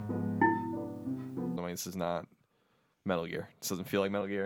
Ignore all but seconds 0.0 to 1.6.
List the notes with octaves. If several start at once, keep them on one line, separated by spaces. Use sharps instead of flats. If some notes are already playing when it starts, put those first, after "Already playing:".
Already playing: G#2
F3 G#3 B3
B2 E4
B3 D4
C3
F3 B3